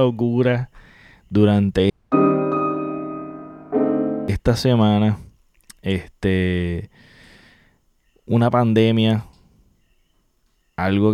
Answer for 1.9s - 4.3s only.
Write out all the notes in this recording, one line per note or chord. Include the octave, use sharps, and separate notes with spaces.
D#3 G3 C4 D#4 D#6
D#6
D3 A3 C4 D#4